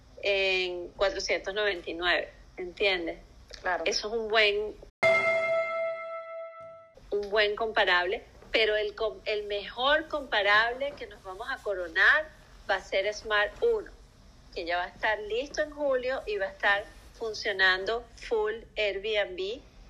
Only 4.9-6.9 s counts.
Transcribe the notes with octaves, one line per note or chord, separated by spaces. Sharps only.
E5 C7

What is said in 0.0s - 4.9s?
en 499, ¿entiendes? Claro. Eso es un buen,